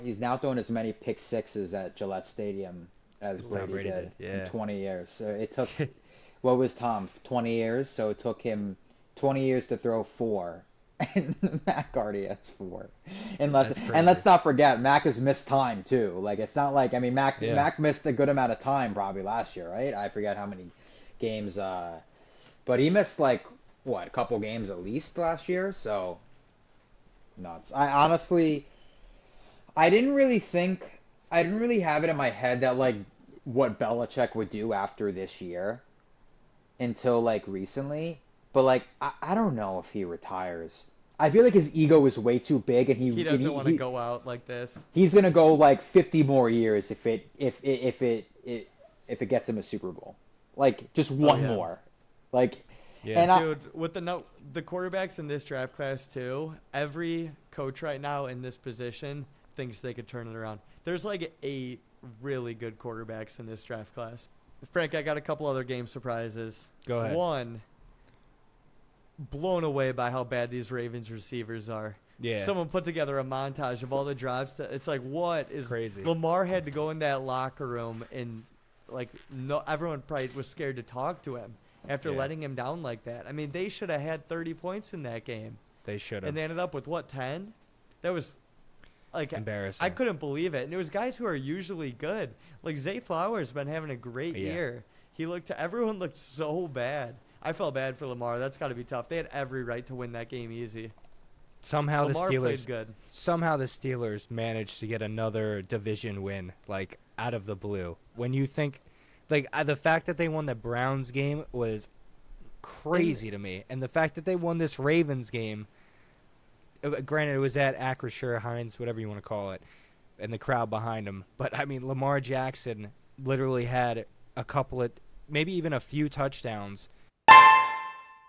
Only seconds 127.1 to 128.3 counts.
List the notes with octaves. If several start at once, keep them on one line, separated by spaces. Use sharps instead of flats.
A5 C6